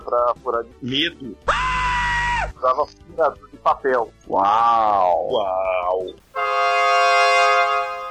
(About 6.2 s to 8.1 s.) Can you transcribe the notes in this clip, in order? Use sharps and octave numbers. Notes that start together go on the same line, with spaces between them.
G#4 C5 F5 C#6 D#6